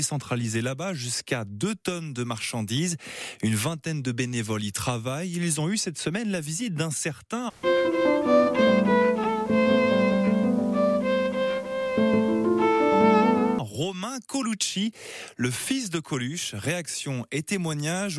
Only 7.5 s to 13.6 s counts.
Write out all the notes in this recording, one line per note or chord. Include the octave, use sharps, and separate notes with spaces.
F4 C5
E4
C5
D4
B3 D5
B3
A3 C5
G3
A3 B4
A4
A3 C5
B3
A3
G3
G3
A3
B3
G3
D5
C5
C5
C5
A3
A3
E4
F4
E4 A4
D4
G3
A3
B3
B3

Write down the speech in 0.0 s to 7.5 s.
centralisé là-bas, jusqu'à 2 tonnes de marchandises. Une vingtaine de bénévoles y travaillent ils ont eu cette semaine la visite d'un certain